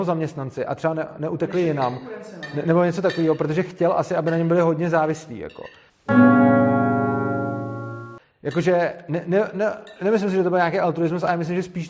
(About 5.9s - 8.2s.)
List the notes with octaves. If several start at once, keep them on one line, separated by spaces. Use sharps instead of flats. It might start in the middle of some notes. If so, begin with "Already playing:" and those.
G2 A#2 C#3 B3 C#4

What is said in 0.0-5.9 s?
zaměstnanci a třeba ne, neutekli jinam, ne, nebo něco takového, protože chtěl asi, aby na něm byli hodně závislí. Jako.